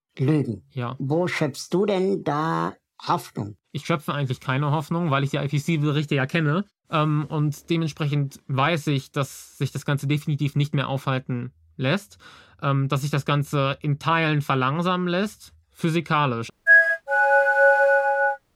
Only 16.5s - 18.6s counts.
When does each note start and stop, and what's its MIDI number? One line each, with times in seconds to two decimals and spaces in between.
16.67 16.93 76
16.67 16.93 92
17.09 18.30 73
17.09 18.30 80
17.09 18.30 90